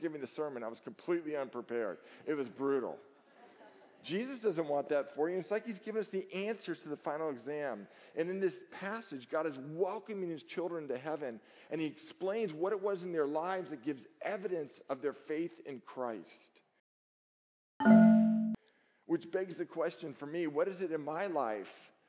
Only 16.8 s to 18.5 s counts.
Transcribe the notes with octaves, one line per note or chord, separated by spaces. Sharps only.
C#4
A3
F3